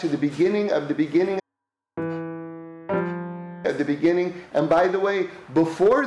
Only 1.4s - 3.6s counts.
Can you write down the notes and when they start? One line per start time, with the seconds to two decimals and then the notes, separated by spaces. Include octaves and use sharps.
1.97 E3
2.89 G3
2.93 F3